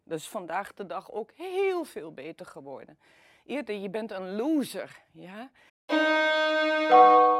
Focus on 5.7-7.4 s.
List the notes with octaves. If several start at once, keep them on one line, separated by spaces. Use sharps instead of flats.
D#4
B4 F#5 C#6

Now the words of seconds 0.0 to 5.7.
Is vandaag de dag ook heel veel beter geworden. Eerder, je bent een loser, ja,